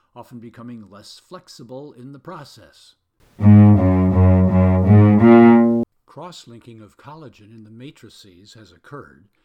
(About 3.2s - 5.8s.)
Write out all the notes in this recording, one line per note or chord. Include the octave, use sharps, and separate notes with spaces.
G#2
F#2
F#2
F#2
G#2
A#2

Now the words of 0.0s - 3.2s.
often becoming less flexible in the process.